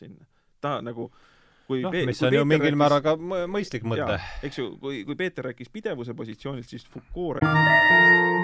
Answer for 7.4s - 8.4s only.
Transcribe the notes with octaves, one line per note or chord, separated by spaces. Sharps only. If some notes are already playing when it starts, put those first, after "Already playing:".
D#3 F5 D6
A#5
D5 E5
F3 A4 A#4